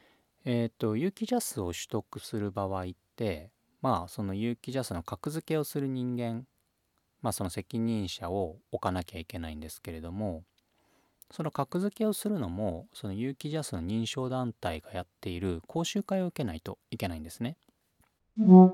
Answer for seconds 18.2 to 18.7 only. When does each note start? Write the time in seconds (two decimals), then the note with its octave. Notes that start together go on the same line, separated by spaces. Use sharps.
18.37 A3
18.45 F#3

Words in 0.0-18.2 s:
えっ、ー、と有機ジャスを取得する場合ってまあその有機ジャスの格付けをする人間まあその責任者を置かなきゃいけないんですけれどもその格付けをするのもその有機ジャスの認証団体がやっている講習会を受けないといけないんですね。